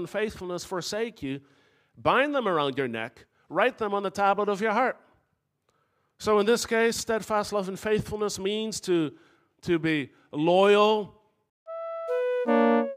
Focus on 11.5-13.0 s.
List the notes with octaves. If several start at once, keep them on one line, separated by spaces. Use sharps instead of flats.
E5
B4
A#3 D4 C#5